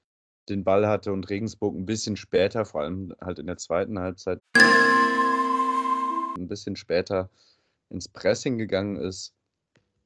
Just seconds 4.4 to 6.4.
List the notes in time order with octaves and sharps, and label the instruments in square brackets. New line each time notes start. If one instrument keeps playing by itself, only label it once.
[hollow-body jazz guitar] A#3 C4 E4 [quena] C6 [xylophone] G#6 A6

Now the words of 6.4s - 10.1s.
ein bisschen später ins Pressing gegangen ist,